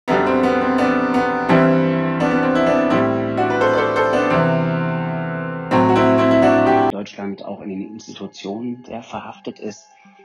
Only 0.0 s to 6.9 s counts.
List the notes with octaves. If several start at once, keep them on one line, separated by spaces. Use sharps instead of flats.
F#2 D3 G3 B3
C4
B3
C4
B3 D4
B3
G2 E3 G3 C4 E4
B3 D4
B3
C4
E4
B3 D4
A2 G3 C4 E4
D4 F#4
B4
A4 C5
D5
A4 C5
A4 C5
B3 D4
E2 C3 E3 C4
A2 F#3 C4
F#4
C4 E4
C4 E4
E4
D4 F#4
G4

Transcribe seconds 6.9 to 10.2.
Deutschland auch in den Institutionen sehr verhaftet ist.